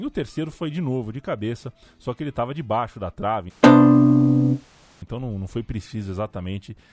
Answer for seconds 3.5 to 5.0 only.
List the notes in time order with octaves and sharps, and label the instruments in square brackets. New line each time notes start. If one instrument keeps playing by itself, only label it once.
[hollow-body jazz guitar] C3 B3 D4 C5